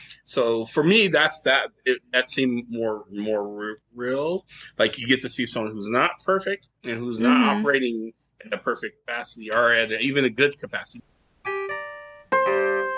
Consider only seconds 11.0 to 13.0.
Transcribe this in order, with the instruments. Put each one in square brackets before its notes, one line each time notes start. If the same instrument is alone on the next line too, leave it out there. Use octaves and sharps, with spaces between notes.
[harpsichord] G4 G#5 D6
D5 A#5
[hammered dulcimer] C5
[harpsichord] G2 G3 D6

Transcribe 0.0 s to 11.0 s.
So for me, that's that. It, that seemed more more re- real. Like you get to see someone who's not perfect and who's not Mhm. operating at a perfect capacity or at a, even a good capacity.